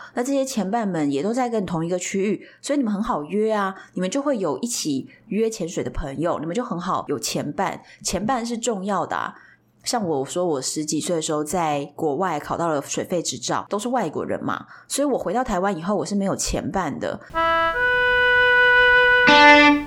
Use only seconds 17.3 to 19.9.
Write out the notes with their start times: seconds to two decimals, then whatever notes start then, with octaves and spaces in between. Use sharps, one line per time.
17.35 E4
17.75 B4
19.28 D4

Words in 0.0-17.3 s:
那这些前伴们也都在跟你同一个区域，所以你们很好约啊，你们就会有一起约潜水的朋友，你们就很好有前伴。前伴是重要的。像我说，我十几岁的时候在国外考到了水肺执照，都是外国人嘛，所以我回到台湾以后，我是没有前办的。